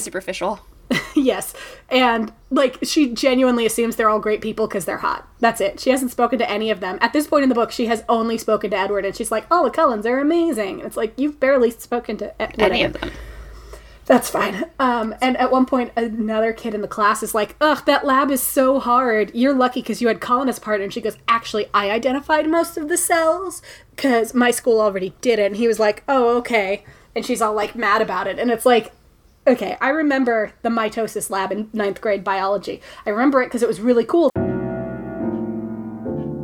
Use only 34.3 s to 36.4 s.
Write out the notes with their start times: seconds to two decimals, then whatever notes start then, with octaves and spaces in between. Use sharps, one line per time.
34.36 C2 B2 F#3 A#3 D#4
35.20 A2 F3 A#3 D#4
36.05 D#2 D3 F3 A3 C4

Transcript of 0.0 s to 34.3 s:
superficial. yes. And like she genuinely assumes they're all great people because they're hot. That's it. She hasn't spoken to any of them. At this point in the book, she has only spoken to Edward and she's like, "Oh, the Cullens are amazing." It's like you've barely spoken to Ed- Any of them. That's fine. Um, and at one point, another kid in the class is like, "Ugh, that lab is so hard. You're lucky because you had Cullen as part." And she goes, "Actually, I identified most of the cells because my school already did it." And he was like, "Oh, okay." And she's all like mad about it. And it's like, okay, I remember the mitosis lab in ninth grade biology. I remember it because it was really cool